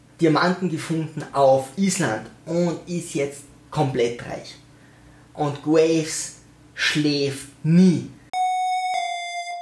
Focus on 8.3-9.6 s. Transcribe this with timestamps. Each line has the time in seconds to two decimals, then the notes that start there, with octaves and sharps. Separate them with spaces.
8.33 F#5
8.94 F5